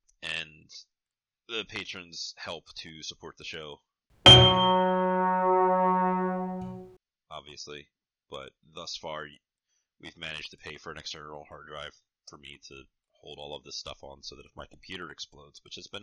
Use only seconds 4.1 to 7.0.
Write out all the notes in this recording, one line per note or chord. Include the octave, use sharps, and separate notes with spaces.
F#3 G7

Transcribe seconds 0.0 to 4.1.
and the patrons help to support the show,